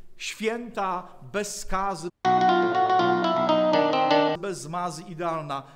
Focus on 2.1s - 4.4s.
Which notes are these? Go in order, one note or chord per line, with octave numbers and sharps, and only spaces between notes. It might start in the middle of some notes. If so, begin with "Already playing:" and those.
B1 F#4
F#4
F4
A2
F#4
F#4
B1 F4
E4
B1
D#4
D#3 D4
C4
D#3 D4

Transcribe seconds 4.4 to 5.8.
bez zmazy, idealna.